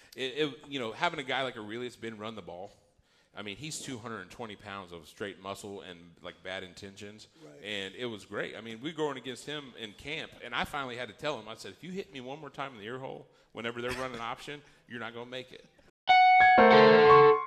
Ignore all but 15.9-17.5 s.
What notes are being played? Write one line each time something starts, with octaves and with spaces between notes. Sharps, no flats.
F#5
G#6
A3 A#4 C5
A4 F#5
C6 C#6